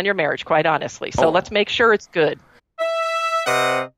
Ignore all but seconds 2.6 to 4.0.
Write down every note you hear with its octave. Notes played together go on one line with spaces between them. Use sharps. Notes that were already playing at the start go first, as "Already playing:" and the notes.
E5
C3 C4 B4 D#5 F#5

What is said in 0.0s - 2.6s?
your marriage, quite honestly. So oh. let's make sure it's good.